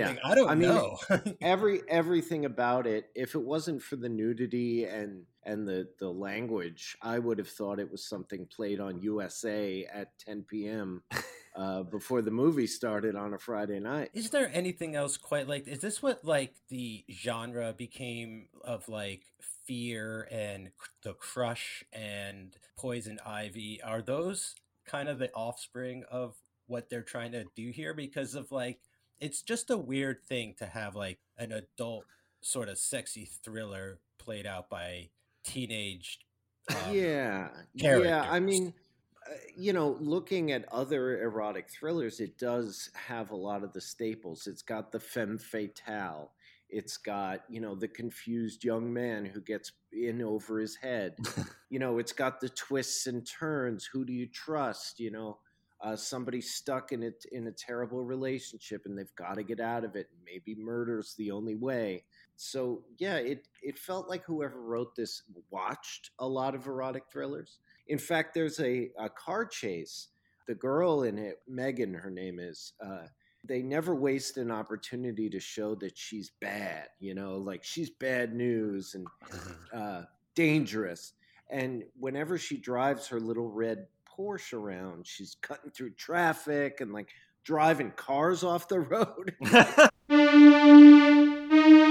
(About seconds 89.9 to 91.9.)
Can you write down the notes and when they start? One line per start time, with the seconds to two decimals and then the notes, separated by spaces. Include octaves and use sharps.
90.09 D4
91.49 D#4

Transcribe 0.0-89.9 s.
yeah. I don't I mean, know. every everything about it if it wasn't for the nudity and and the the language i would have thought it was something played on usa at 10 p.m uh, before the movie started on a friday night is there anything else quite like is this what like the genre became of like fear and the crush and poison ivy are those kind of the offspring of what they're trying to do here because of like it's just a weird thing to have like an adult sort of sexy thriller played out by teenage um, yeah, yeah. I mean, uh, you know, looking at other erotic thrillers, it does have a lot of the staples. It's got the femme fatale. It's got you know the confused young man who gets in over his head. you know, it's got the twists and turns. Who do you trust? You know, uh, somebody stuck in it in a terrible relationship and they've got to get out of it. Maybe murder's the only way. So yeah, it it felt like whoever wrote this watched a lot of erotic thrillers. In fact, there's a, a car chase. The girl in it, Megan, her name is. Uh, they never waste an opportunity to show that she's bad. You know, like she's bad news and uh, dangerous. And whenever she drives her little red Porsche around, she's cutting through traffic and like driving cars off the road.